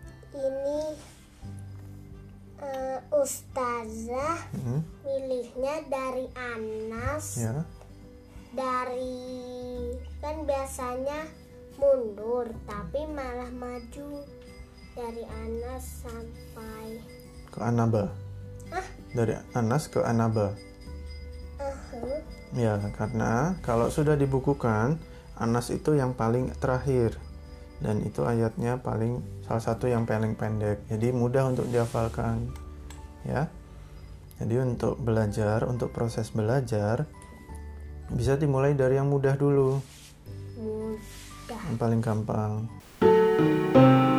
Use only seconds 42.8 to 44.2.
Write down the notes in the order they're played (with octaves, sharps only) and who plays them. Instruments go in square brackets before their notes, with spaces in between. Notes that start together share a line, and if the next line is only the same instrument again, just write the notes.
[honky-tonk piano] F#3 [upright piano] A3 A4
[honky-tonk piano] D#3
[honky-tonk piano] C3 [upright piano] C4 C5